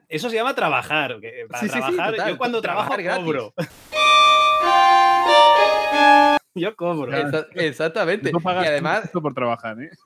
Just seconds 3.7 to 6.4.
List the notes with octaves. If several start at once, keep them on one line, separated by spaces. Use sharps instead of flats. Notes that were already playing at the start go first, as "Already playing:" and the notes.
D#5 D6
F4 G5
D5 A#5
G#4 D#5
D4 G#5